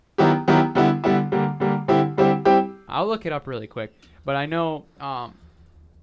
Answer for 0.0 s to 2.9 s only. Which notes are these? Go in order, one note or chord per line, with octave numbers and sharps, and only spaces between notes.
D#3 F#3 B3 E4 G4
D#3 F#3 B3 E4 G4
D3 G3 B3 E4
D3 G3 B3 E4
D3 G3 A#3
D3 G3 A#3
D3 G3 C4 E4 G4
D3 G3 C4 E4 G4
G3 C4 E4 G4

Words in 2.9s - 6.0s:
I'll look it up really quick, but I know um,